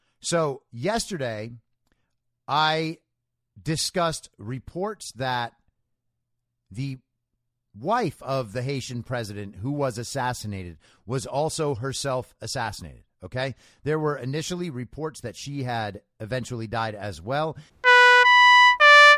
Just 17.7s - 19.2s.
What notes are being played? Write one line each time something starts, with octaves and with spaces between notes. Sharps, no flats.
B4
B5
D5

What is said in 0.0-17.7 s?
So, yesterday, I discussed reports that the wife of the Haitian president who was assassinated was also herself assassinated. Okay. There were initially reports that she had eventually died as well.